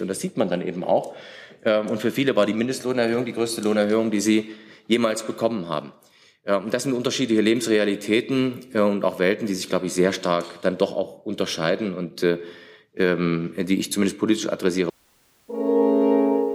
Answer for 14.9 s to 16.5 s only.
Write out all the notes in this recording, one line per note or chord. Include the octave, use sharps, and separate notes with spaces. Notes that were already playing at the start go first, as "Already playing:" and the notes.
A3 C#4 G#4 A#4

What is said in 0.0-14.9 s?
Und das sieht man dann eben auch. Ähm, und für viele war die Mindestlohnerhöhung die größte Lohnerhöhung, die sie jemals bekommen haben. Ja, und das sind unterschiedliche Lebensrealitäten äh, und auch Welten, die sich, glaube ich, sehr stark dann doch auch unterscheiden und äh, ähm, die ich zumindest politisch adressiere.